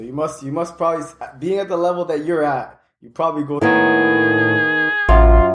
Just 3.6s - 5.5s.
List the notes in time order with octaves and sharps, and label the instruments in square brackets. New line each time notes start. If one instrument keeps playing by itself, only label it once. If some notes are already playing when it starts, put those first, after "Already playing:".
[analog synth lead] A2 [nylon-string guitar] D#3 A#3 B3 [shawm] G#4
[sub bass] A1 [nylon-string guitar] F#2 [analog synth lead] F4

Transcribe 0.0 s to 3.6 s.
you must you must probably being at the level that you're at, you probably go